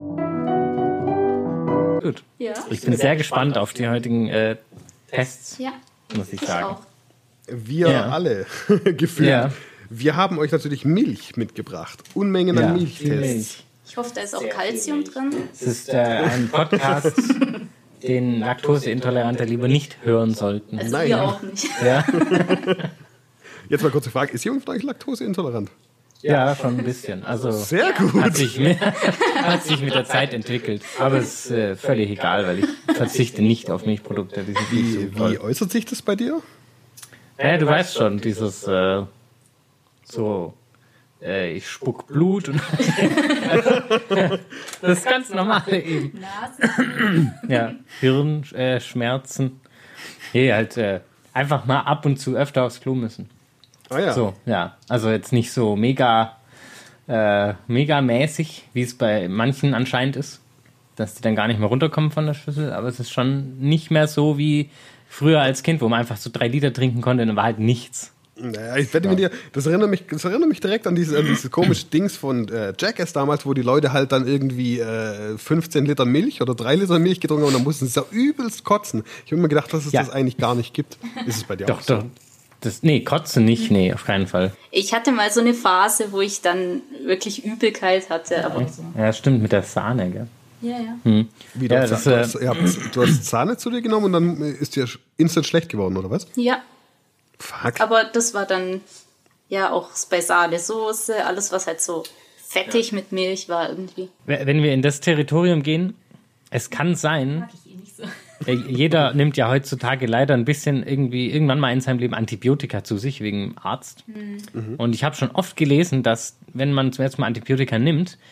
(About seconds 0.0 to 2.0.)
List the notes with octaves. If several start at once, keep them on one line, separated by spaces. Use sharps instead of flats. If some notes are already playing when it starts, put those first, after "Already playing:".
Already playing: G1
E3
E4 E5
B3
F#4 F#5
G1
G1 F#4 F#5
G1
G4 G5
B3
E3
G1 B4 B5